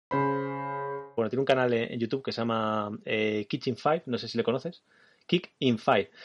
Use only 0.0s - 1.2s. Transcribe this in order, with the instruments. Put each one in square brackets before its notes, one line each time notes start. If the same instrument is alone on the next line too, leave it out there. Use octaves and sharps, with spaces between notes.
[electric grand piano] C#3 C5 B5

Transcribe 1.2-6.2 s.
bueno, tiene un canal en, YouTube que se llama eh, Kitchen Five, no sé si le conoces. Kick in Five.